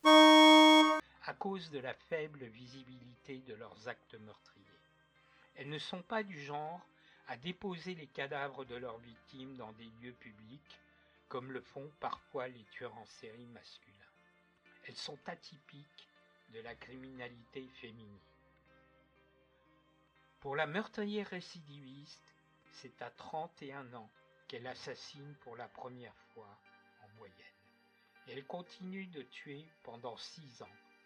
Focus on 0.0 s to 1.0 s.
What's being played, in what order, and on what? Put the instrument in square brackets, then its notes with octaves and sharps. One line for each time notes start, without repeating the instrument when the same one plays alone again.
[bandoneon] D#4 C#6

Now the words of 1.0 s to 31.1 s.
à cause de la faible visibilité de leurs actes meurtriers. Elles ne sont pas du genre à déposer les cadavres de leurs victimes dans des lieux publics, comme le font parfois les tueurs en série masculins. Elles sont atypiques de la criminalité féminine. Pour la meurtrière récidiviste, c'est à 31 ans qu'elle assassine pour la première fois en moyenne. Elle continue de tuer pendant 6 ans